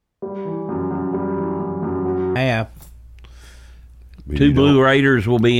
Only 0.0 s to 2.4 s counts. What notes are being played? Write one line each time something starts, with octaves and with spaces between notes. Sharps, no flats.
G3
E3
F#2
F#2
G3
E3
F#2
F#2
F#3